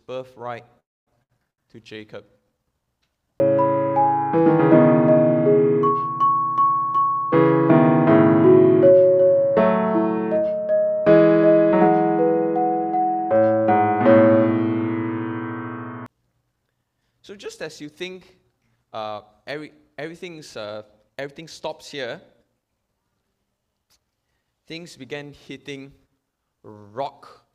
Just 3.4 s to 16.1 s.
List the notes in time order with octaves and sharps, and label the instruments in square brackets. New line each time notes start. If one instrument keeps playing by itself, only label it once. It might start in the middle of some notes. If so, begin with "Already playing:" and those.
Already playing: [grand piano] A2 C#3 [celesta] C#5
[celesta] B5
G#5
[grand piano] E3 [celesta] B4
[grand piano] D#3
C#3
[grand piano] B2 D#3 [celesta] D#5
[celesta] D#5
G#4
C#6
C#6
C#6
C#6
[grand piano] C#3 E3 [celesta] B4
[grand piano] B2 D#3 [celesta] E5
[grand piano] A2 C#3 [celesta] E5
[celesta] F#4
C#5
C#5
[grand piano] F#3 A3 [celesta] E5
[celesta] E4
D#5
D#5
[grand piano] E3 G#3 [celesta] D#5
[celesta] D#5
[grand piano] F#3
[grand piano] E3 G#3 [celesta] F#5
[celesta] B4
F#5
F#5
[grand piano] A2 [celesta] C#5
[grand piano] G#2 [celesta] F#5
[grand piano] B2
[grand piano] A2 [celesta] C#5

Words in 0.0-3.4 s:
birthright to Jacob.